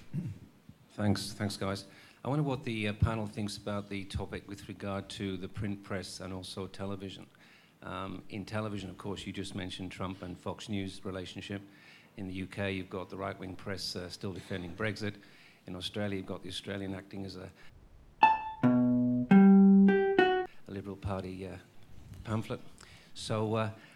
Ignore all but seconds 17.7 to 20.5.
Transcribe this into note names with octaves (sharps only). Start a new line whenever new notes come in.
A5
B2
G3
G4
F#4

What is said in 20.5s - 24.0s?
a Liberal Party uh, pamphlet. So, uh,